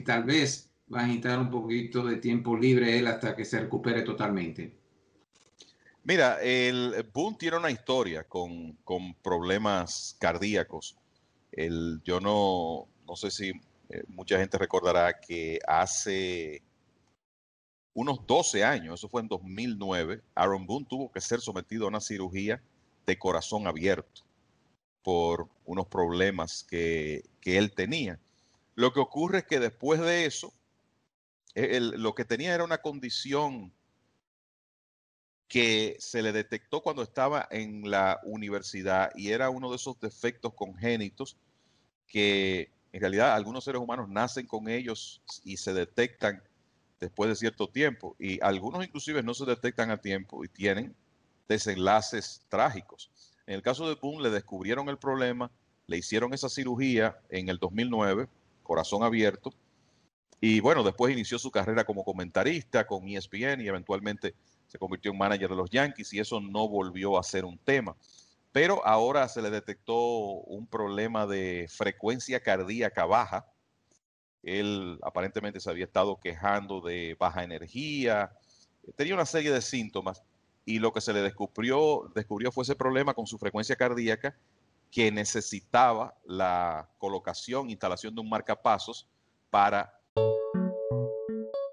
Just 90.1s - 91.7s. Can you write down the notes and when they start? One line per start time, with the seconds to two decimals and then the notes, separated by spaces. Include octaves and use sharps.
90.17 A2 A4 C#5
90.54 F#3 A3
90.91 B2
91.29 A3
91.54 C#5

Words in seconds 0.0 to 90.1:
tal vez va a necesitar un poquito de tiempo libre él hasta que se recupere totalmente. Mira, el Boone tiene una historia con, problemas cardíacos. El, yo no, no sé si eh, mucha gente recordará que hace unos 12 años, eso fue en 2009, Aaron Boone tuvo que ser sometido a una cirugía de corazón abierto por unos problemas que, que él tenía. Lo que ocurre es que después de eso, lo que tenía era una condición que se le detectó cuando estaba en la universidad y era uno de esos defectos congénitos que en realidad algunos seres humanos nacen con ellos y se detectan después de cierto tiempo y algunos inclusive no se detectan a tiempo y tienen desenlaces trágicos. En el caso de Boone le descubrieron el problema, le hicieron esa cirugía en el 2009, corazón abierto, y bueno, después inició su carrera como comentarista con ESPN y eventualmente se convirtió en manager de los Yankees y eso no volvió a ser un tema. Pero ahora se le detectó un problema de frecuencia cardíaca baja. Él aparentemente se había estado quejando de baja energía, tenía una serie de síntomas y lo que se le descubrió, fue ese problema con su frecuencia cardíaca que necesitaba la colocación, instalación de un marcapasos para